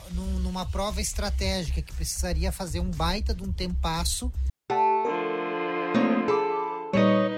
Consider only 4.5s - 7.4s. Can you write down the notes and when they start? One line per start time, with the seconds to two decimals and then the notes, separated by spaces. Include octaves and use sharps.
4.70 A3 G4 F#5 A5
5.05 D3 F3 A#4
5.94 A3 A#3 C4 D#4 C#5
6.28 G#4 A4 B5 D6
6.93 A#2 G3 D#4 B4 C#5 D#5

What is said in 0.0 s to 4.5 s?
num- numa prova estratégica que precisaria fazer um baita de um tempasso,